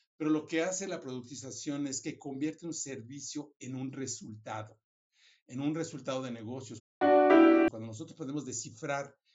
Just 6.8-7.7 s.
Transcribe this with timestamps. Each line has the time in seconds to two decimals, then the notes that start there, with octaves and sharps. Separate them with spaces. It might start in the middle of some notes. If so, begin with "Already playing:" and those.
7.01 D4 F#4
7.30 E4 G4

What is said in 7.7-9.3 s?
Cuando nosotros podemos descifrar